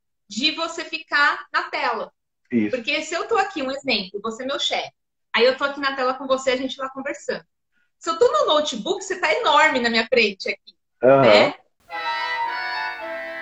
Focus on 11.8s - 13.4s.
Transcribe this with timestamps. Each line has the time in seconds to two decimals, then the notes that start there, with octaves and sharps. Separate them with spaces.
11.91 D#4 G4 B4 E5 G#5
12.04 A#5
12.18 B5
12.33 A#5
12.45 D4 F4 A#4 C#5 F#5 B5
12.73 A5
13.00 A3 C4 E4 E5